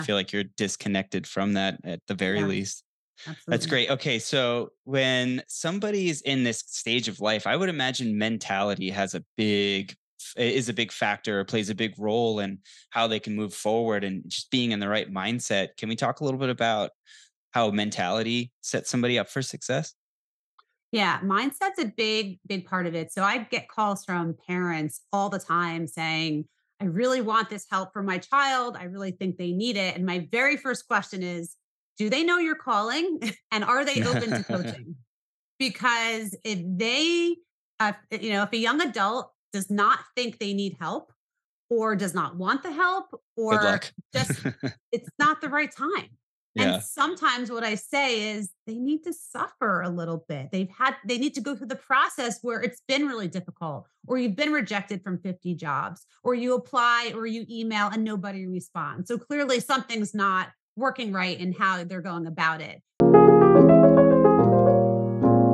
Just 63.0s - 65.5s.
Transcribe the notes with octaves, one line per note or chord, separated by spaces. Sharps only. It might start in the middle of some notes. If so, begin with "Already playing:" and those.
Already playing: C#3 F3 A#3
G#4
G#4
G4
E3 G#3 C4 C#5
E5
C#5
C#5
C5
G#4
A#2 G3 A#3 A#4
C5
C#5
A#2 G#3 C4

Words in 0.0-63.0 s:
feel like you're disconnected from that at the very yeah. least Absolutely. That's great. Okay. So when somebody is in this stage of life, I would imagine mentality has a big is a big factor or plays a big role in how they can move forward and just being in the right mindset. Can we talk a little bit about how mentality sets somebody up for success? Yeah, mindset's a big, big part of it. So I get calls from parents all the time saying, I really want this help for my child. I really think they need it. And my very first question is, do they know you're calling and are they open to coaching? Because if they, uh, you know, if a young adult does not think they need help or does not want the help or just it's not the right time. Yeah. And sometimes what I say is they need to suffer a little bit. They've had, they need to go through the process where it's been really difficult, or you've been rejected from 50 jobs, or you apply or you email and nobody responds. So clearly something's not working right in how they're going about it.